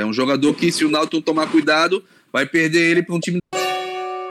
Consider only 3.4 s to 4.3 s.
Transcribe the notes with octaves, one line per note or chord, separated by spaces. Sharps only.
F#4 C#5 D5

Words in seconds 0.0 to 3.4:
É um jogador que, se o Náutico tomar cuidado, vai perder ele para um time